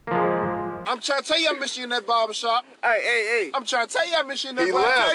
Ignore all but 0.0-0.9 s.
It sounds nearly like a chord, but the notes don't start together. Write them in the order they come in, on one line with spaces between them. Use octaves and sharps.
A#3 F3 G#3